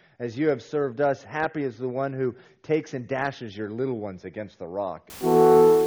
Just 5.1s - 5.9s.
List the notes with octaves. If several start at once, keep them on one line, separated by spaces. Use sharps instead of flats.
E3 B3 F#4 A4